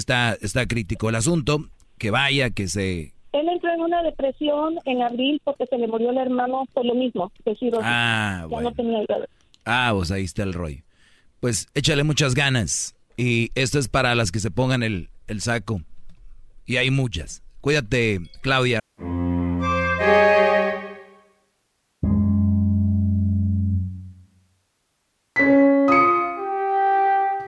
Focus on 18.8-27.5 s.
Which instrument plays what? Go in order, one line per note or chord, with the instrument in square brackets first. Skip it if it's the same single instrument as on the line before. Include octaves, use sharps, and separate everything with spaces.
[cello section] F2
[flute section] C5 D6
[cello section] G3 G4 C#5 [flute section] G#4 D#5
[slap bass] F#2 G#3
[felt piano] C#4 B6
[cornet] F4 [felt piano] D#6 C#7
[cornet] G4